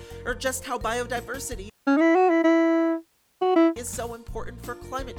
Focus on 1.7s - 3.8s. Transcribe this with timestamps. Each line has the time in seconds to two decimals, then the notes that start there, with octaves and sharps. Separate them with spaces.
1.87 C#4
1.97 D#4
2.01 E4
2.15 F#4
2.30 E4
2.44 E4
3.41 F#4
3.56 E4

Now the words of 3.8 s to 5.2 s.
is so important for climate